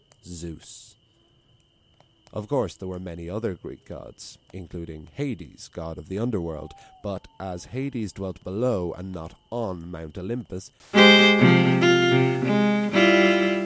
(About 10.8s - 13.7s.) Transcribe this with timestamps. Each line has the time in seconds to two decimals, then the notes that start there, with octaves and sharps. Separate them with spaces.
10.93 G#3 G4 C5
11.39 C3 F3
11.81 F4
12.11 C3
12.45 G#3
12.91 G3 E4 F4